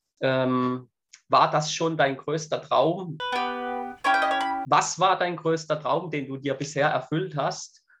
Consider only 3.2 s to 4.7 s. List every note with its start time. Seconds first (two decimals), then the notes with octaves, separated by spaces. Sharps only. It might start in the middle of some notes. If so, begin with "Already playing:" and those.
Already playing: B4
3.32 B3 G4
4.04 C#4 E4 G4 C#5
4.14 G5
4.22 D#5
4.31 C#5
4.41 B5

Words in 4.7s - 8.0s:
Was war dein größter Traum, den du dir bisher erfüllt hast?